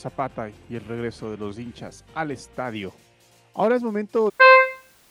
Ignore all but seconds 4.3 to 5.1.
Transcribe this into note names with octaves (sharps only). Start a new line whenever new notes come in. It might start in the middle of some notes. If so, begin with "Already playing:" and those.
C5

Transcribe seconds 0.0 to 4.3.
Zapata y el regreso de los hinchas al estadio. Ahora es momento